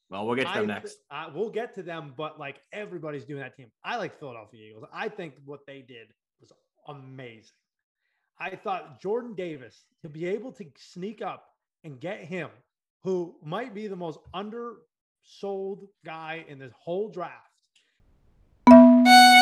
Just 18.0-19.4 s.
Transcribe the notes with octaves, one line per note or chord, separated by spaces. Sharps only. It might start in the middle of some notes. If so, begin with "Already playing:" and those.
B3 E5
F#5